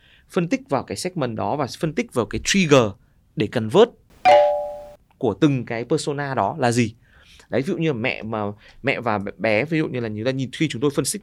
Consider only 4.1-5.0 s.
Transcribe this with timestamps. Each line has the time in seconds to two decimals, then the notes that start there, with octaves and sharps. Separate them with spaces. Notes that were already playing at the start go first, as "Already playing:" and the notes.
4.25 F#5
4.28 D5
4.31 G#5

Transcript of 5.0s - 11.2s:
của từng cái persona đó là gì. Đấy, ví dụ như là mẹ mà, mẹ và bé, ví dụ như là người ta nhìn, khi chúng tôi phân tích